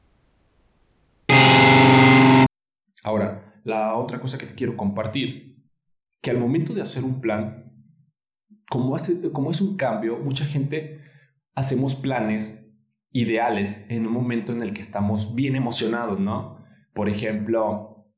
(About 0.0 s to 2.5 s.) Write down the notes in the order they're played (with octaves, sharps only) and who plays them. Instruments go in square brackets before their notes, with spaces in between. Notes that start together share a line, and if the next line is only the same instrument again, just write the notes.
[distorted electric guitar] C3 G#4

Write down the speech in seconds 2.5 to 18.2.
Ahora, la otra cosa que te quiero compartir, que al momento de hacer un plan, como, hace, como es un cambio, mucha gente hacemos planes ideales en un momento en el que estamos bien emocionados, ¿no? Por ejemplo,